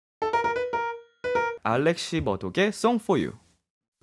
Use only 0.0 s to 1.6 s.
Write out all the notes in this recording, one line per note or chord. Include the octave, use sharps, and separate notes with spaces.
A4
A#4
A#4
B4
A#4
B4
A#4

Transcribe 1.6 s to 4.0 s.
알렉시 머독의 Song for You.